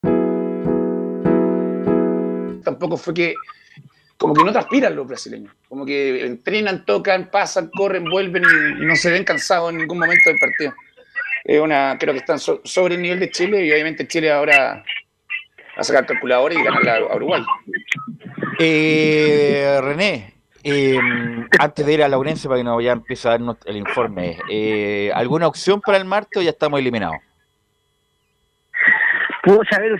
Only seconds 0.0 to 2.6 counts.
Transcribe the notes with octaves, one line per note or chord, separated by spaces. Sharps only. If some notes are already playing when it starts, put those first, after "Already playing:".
F#3 B3 E4 G#4
F#3 B3 E4 G#4
F#3 B3 E4 G#4
F#3 B3 E4 G#4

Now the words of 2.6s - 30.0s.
tampoco fue que como que no transpiran los brasileños, como que entrenan, tocan, pasan, corren, vuelven y, no se ven cansados en ningún momento del partido. Es una, creo que están so- sobre el nivel de Chile y obviamente Chile ahora a sacar calculadora y ganar a, a Uruguay. Eh, René, eh, antes de ir a Laurencio para que nos ya empiece a darnos el informe, eh, ¿alguna opción para el martes o ya estamos eliminados? Pucha, a ver,